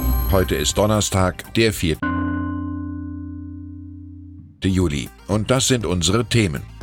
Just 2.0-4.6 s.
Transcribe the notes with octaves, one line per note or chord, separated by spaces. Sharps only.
F2 C4 D4 C6 F#6